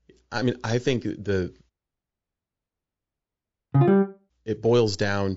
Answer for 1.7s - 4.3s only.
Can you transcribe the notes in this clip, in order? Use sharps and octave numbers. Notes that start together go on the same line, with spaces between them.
C#3
F4
G3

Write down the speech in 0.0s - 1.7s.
I mean, I think the